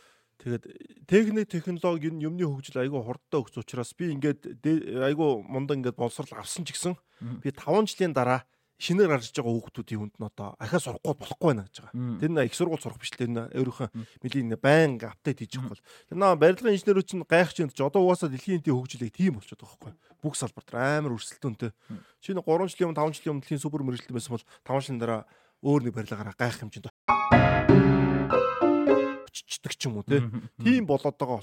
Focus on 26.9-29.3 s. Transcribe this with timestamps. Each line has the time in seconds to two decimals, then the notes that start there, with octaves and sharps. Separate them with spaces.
27.08 G#5 C#6 D#6 C#7
27.31 F#1 B1 C#4 F5 G#6 B6
27.69 C2 C#3 F#3 G3
28.30 B4 C5 D#6 E6
28.61 D4 F4
28.87 C#4 G#4 C5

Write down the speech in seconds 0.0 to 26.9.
Тэгээд техник технологи энэ юмны хөгжил айгүй хурдтай өгч учраас би ингээд айгүй мундаг ингээд боловсрал авсан ч гэсэн би 5 жилийн дараа шинээр гарч байгаа хүүхдүүдийн хүнд нь одоо ахаа сурахгүй болохгүй байна гэж байгаа. Тэр нэ их сургууль сурах биш л тэр нэ өөрийнхөө мэлийн байн апдейт хийж байгаа бол. Тэр нэ барилгын инженерүүд чинь гайхаж байна одоо угаасаа дэлхийн эдийн хөгжлийг тийм болчиход байгаа байхгүй. Бүх салбарт амар өрсөлдөөнтэй. Шинэ 3 жилийн өмнө 5 жилийн өмнө дэлхийн супер мэрэгчлэн байсан бол 5 жилийн дараа өөр нэг барилгаараа гайх хэмжээнд